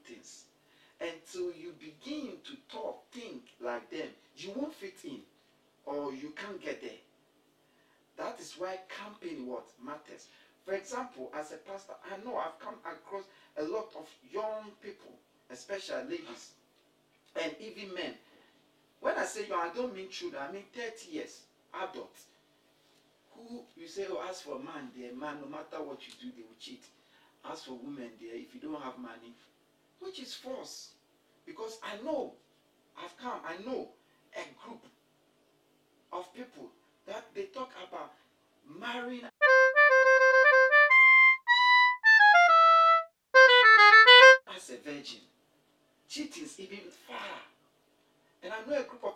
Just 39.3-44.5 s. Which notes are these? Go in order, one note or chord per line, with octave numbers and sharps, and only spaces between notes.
D5
C5
D5
C5
C5
C5
C5
D5
C5
D5
C6
B5
A5
G#5
F5
E5
C5
B4
A4
G#4
A4
B4
C5